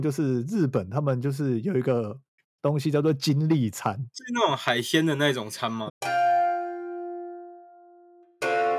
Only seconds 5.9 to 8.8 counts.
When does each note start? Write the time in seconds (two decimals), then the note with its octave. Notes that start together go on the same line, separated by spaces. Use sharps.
6.02 F4 G5
8.42 D3 C4 F4 F#4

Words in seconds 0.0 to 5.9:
就是日本他们就是有一个东西叫做金利餐，是那种海鲜的那种餐吗？